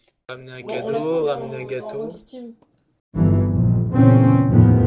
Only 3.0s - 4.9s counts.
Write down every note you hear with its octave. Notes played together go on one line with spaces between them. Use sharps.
G1 F2 E3
A#1 F2
E2 A#2 C#3 C4 C#4
F1 D#2 A2 F3 B3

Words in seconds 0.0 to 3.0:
Ramener un Ouais, cadeau, ramener un gâteau. Steam.